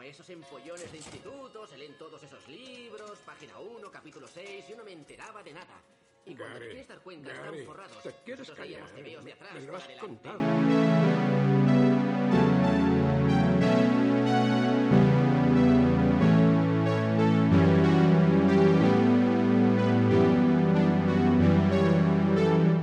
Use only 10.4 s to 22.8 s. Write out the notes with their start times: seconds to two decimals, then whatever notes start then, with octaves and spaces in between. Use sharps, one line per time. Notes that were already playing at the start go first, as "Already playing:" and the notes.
Already playing: C#3 E3 A3 C#4
10.69 E5
11.01 C#3 G3 B3
11.67 E5
12.30 E2 C#3 F#3 A3 C#4 A5
12.63 A5
13.28 G5
13.60 B2 A3 C#4 E5
14.26 F#5
14.90 E2 C#3 G3 B3
15.55 E5
16.20 A2 E3 A3 C#4 C#5
16.85 C#5
17.18 A4
17.50 F#2 E3 G3 C#4
17.83 F#4
18.48 G4
18.79 A2 G3 B3
19.78 B4
20.10 F#2 E3 G3 B3 G4
20.74 D4
21.07 F#4
21.39 F#2 E3 G3
21.71 C#5
22.36 A4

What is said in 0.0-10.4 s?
Esos empollones de instituto, se leen todos esos libros, página 1, capítulo 6, yo no me enteraba de nada. Y cuando te quieres dar cuenta, Gary, están forrados. te quieres Nosotros veíamos callar, tebeos de me- atrás, me lo por has contado.